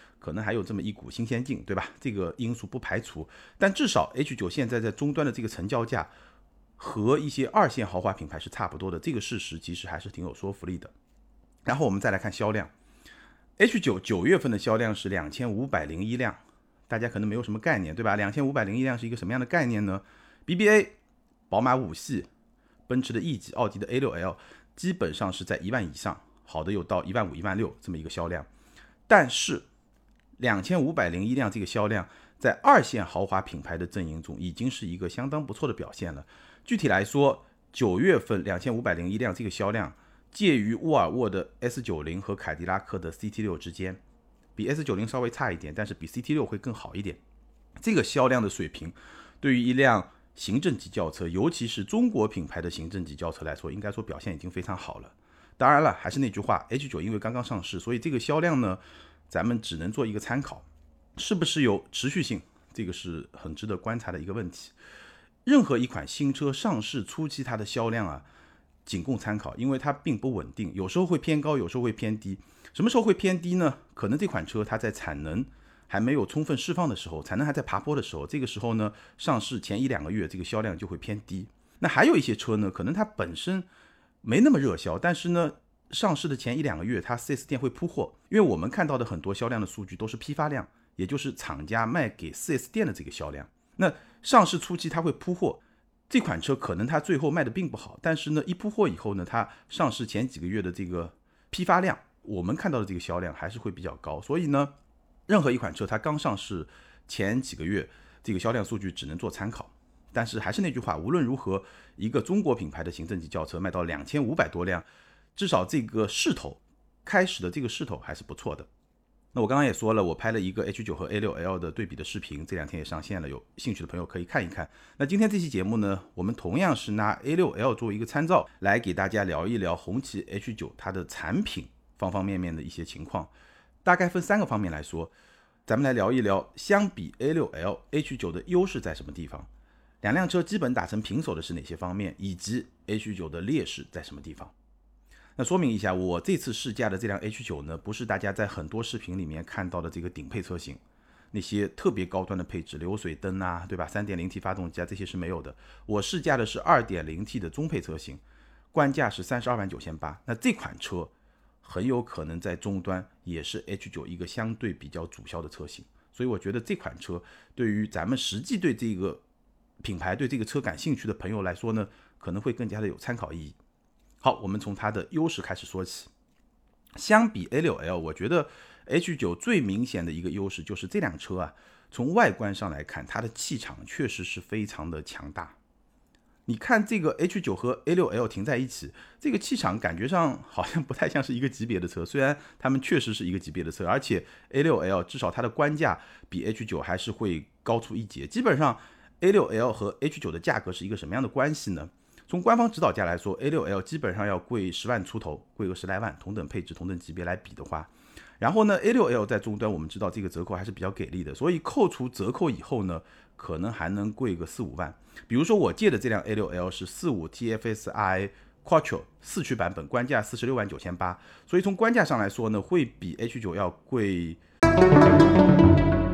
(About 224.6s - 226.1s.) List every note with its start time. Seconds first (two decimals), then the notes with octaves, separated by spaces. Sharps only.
224.63 G1 E4
224.77 F#3 F#4
224.92 D3 D4
225.01 E4
225.06 F#2
225.20 G1 E4
225.35 F#3 D4
225.49 D3
225.59 E4
225.64 F#2
225.77 G1 E4
225.92 F#3